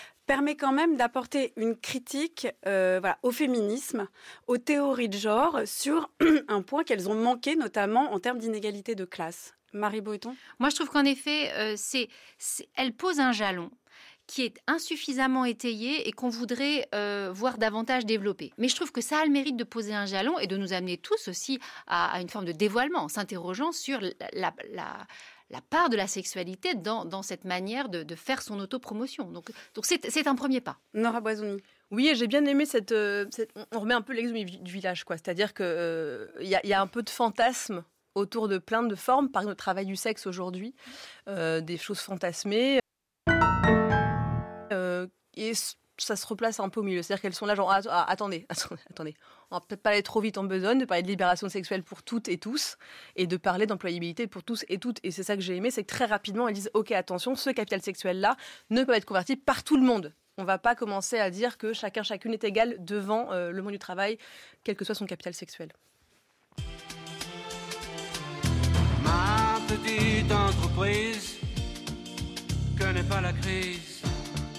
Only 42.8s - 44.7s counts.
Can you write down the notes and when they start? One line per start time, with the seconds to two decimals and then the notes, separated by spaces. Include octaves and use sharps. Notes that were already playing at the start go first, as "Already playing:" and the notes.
43.27 A#1 F#2 E4 F#6 B6
43.41 A#5 E6
43.64 F2 A3 A5 E6 A#6
43.90 D#1 A2 G#5 G6